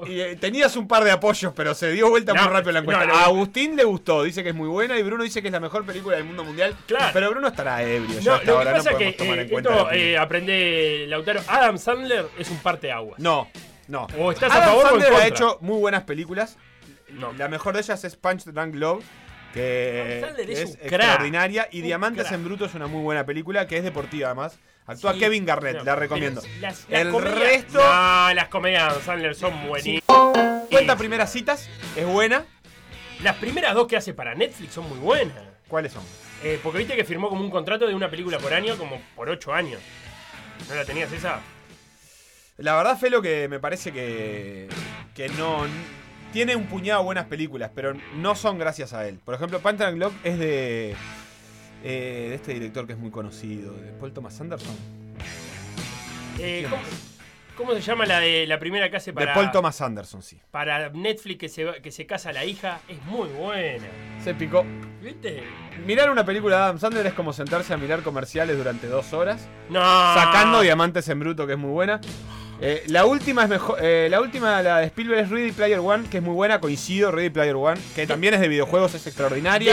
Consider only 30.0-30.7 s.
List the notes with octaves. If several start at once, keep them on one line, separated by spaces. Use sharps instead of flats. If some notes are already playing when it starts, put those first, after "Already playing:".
C4
A#3